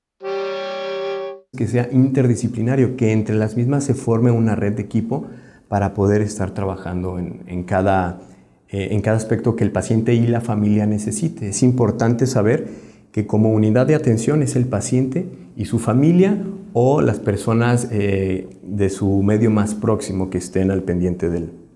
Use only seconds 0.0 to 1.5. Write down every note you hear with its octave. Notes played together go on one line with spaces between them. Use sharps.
G3 G4 C#5